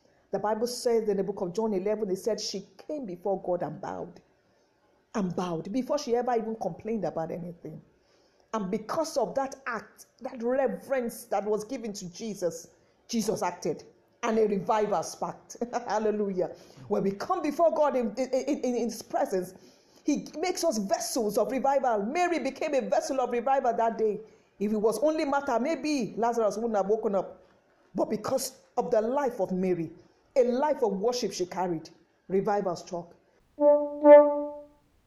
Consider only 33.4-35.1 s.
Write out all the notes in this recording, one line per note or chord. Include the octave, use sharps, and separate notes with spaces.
D4
D4